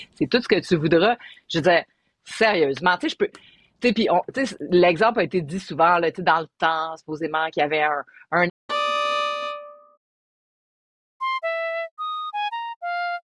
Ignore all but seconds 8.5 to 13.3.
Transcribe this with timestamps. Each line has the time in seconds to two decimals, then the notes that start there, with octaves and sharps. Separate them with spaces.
8.70 D5 D#6
11.21 C6
11.43 E5
11.99 D#6
12.33 G#5
12.52 A#5
12.82 F5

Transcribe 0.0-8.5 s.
c'est tout ce que tu voudras. Je veux dire, sérieusement, tu sais, je peux, puis l'exemple a été dit souvent là, dans le temps, supposément qu'il y avait un, un,